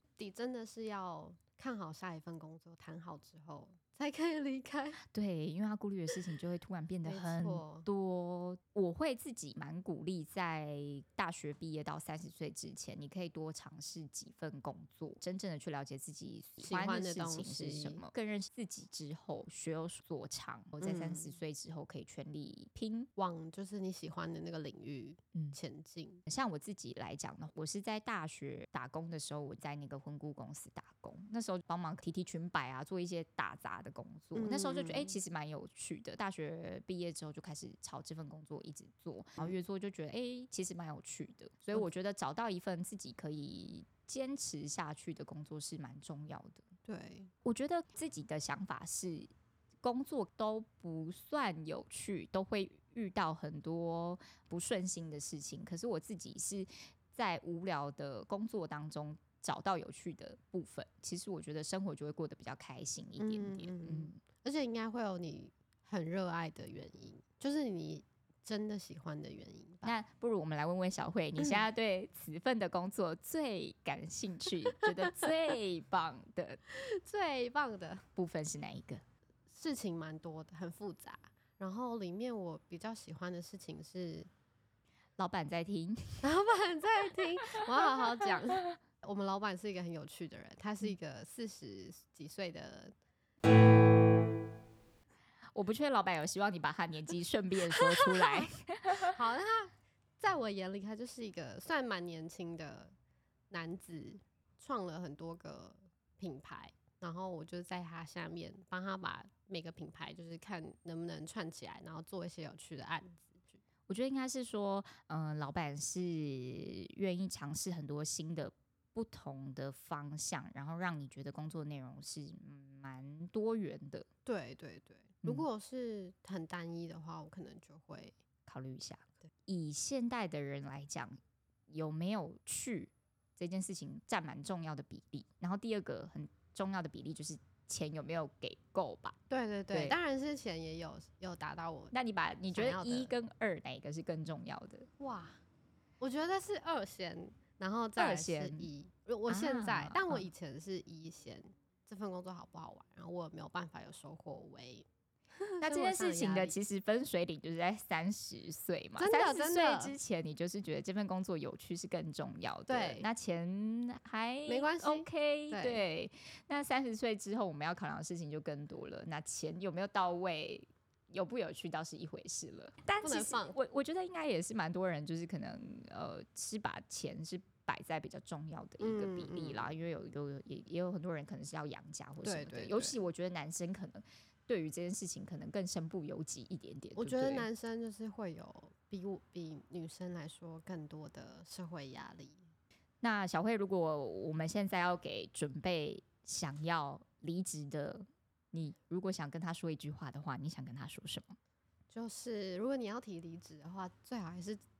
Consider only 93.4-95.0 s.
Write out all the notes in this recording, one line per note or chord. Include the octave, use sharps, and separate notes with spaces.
A2 E3 B3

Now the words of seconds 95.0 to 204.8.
我不确定老板有希望你把他年纪顺便说出来。好，那他在我眼里，他就是一个算蛮年轻的男子，创了很多个品牌，然后我就在他下面帮他把每个品牌，就是看能不能串起来，然后做一些有趣的案子。我觉得应该是说，嗯、老板是愿意尝试很多新的、不同的方向，然后让你觉得工作内容是嗯蛮多元的。对对对，如嗯果是很单一的话，我可能就会考虑一下对。以现代的人来讲，有没有去这件事情占蛮重要的比例。然后第二个很重要的比例就是钱有没有给够吧？对对对，对当然是钱也有有达到我那你把你觉得一跟二哪一个是更重要的？哇，我觉得是二先，然后再来是先一。我我现在，啊但我嗯以前是一先，这份工作好不好玩，然后我有没有办法有收获为。那这件事情的其实分水岭就是在三十岁嘛，三十岁之前你就是觉得这份工作有趣是更重要的，对那钱 还没关系，OK，对对。那三十岁之后我们要考量的事情就更多了，那钱有没有到位？有不有趣倒是一回事了，但其实放我我觉得应该也是蛮多人，就是可能呃是把钱是摆在比较重要的一个比嗯例啦，因为有有也也有很多人可能是要养家或什么的，对对对尤其我觉得男生可能对于这件事情可能更身不由己一点点。我觉得男生就是会有比我比女生来说更多的社会压力。那小慧，如果我们现在要给准备想要离职的你，如果想跟他说一句话的话，你想跟他说什么？就是如果你要提离职的话，最好还是